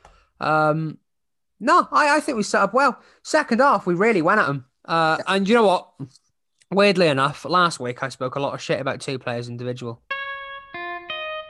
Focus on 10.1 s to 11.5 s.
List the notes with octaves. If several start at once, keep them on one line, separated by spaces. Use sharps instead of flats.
C#5
F4
D#5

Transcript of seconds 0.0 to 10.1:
Um, no, I, I think we set up well. Second half, we really went at him. Uh, and you know what? Weirdly enough, last week I spoke a lot of shit about two players individual.